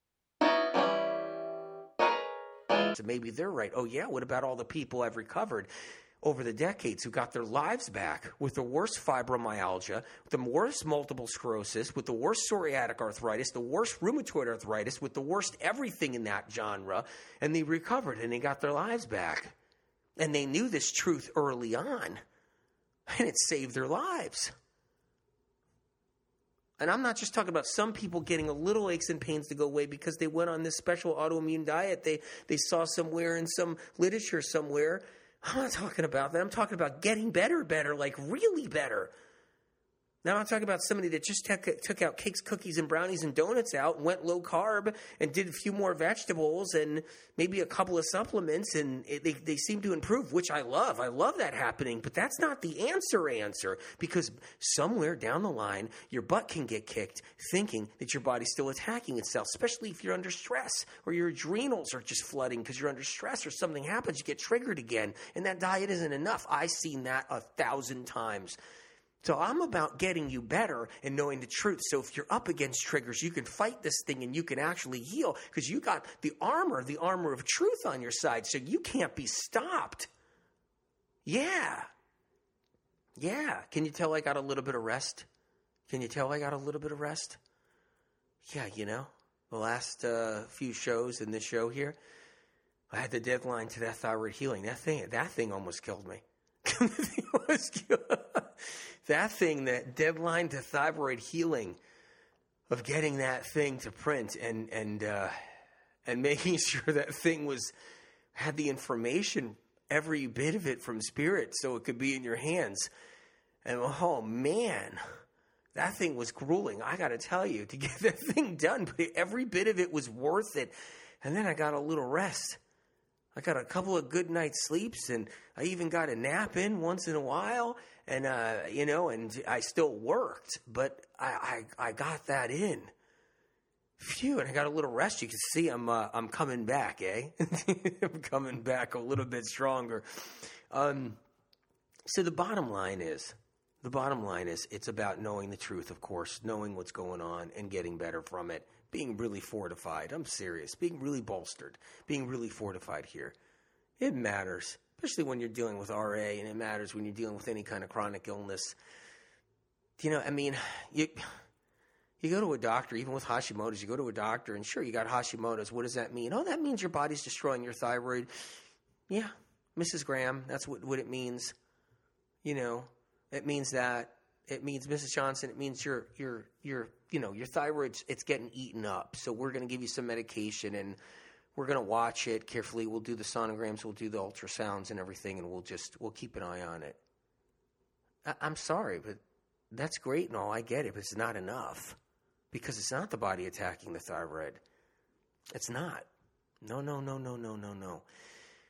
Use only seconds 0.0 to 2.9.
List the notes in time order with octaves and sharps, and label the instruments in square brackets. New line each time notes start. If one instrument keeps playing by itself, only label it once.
[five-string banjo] B3 C#4 D#4 E4 F#4
E3 G3 C4 C#4 E4
G#4 A#4 B4 C#5 D#5
E3 G#3 E4 F4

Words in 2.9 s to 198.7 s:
So maybe they're right. Oh, yeah, what about all the people I've recovered? over the decades who got their lives back with the worst fibromyalgia, the worst multiple sclerosis, with the worst psoriatic arthritis, the worst rheumatoid arthritis, with the worst everything in that genre, and they recovered and they got their lives back. And they knew this truth early on, and it saved their lives. And I'm not just talking about some people getting a little aches and pains to go away because they went on this special autoimmune diet they, they saw somewhere in some literature somewhere. I'm not talking about that. I'm talking about getting better, better, like really better. Now I'm talking about somebody that just took, took out cakes, cookies, and brownies and donuts out went low carb and did a few more vegetables and maybe a couple of supplements and it, they, they seem to improve, which I love. I love that happening, but that's not the answer answer because somewhere down the line, your butt can get kicked thinking that your body's still attacking itself, especially if you're under stress or your adrenals are just flooding because you're under stress or something happens, you get triggered again and that diet isn't enough. I've seen that a thousand times. So I'm about getting you better and knowing the truth. So if you're up against triggers, you can fight this thing and you can actually heal because you got the armor, the armor of truth on your side. So you can't be stopped. Yeah. Yeah. Can you tell I got a little bit of rest? Can you tell I got a little bit of rest? Yeah, you know, the last uh, few shows in this show here, I had the deadline to that thyroid healing. That thing, that thing almost killed me. that thing, that deadline to thyroid healing of getting that thing to print and and uh, and making sure that thing was had the information, every bit of it from spirit, so it could be in your hands. And oh man, that thing was grueling. I got to tell you, to get that thing done, but every bit of it was worth it. And then I got a little rest. I got a couple of good night sleeps, and I even got a nap in once in a while. And uh, you know, and I still worked, but I I, I got that in. Phew, and I got a little rest. You can see I'm uh, I'm coming back, eh? I'm coming back a little bit stronger. Um, so the bottom line is, the bottom line is, it's about knowing the truth, of course, knowing what's going on and getting better from it, being really fortified. I'm serious, being really bolstered, being really fortified here. It matters, especially when you're dealing with RA, and it matters when you're dealing with any kind of chronic illness. You know, I mean, you you go to a doctor, even with Hashimoto's, you go to a doctor, and sure, you got Hashimoto's. What does that mean? Oh, that means your body's destroying your thyroid. Yeah, Mrs. Graham, that's what, what it means. You know, it means that. It means Mrs. Johnson. It means your your your you know your thyroid's it's getting eaten up. So we're going to give you some medication and we're going to watch it carefully. We'll do the sonograms, we'll do the ultrasounds and everything, and we'll just we'll keep an eye on it. I, I'm sorry, but that's great and all. I get it, but it's not enough because it's not the body attacking the thyroid. It's not. No, no, no, no, no, no, no.